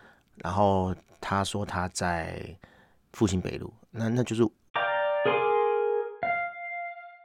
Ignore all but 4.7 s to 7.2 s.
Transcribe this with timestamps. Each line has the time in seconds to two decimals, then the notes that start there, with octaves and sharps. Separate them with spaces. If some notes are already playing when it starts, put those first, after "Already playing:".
4.76 D5 F5 G5 A#5 D6
5.26 G#4 A#4 G#5 C6 D6
6.23 F5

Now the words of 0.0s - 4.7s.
然后他说他在。复兴北路，那那就是